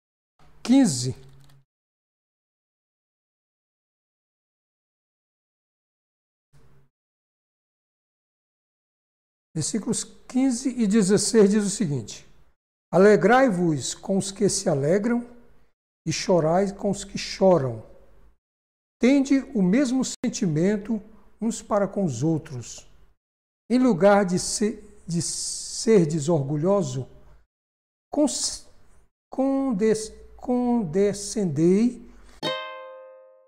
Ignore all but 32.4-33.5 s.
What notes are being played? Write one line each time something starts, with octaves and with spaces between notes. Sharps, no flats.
C5 D#5 A5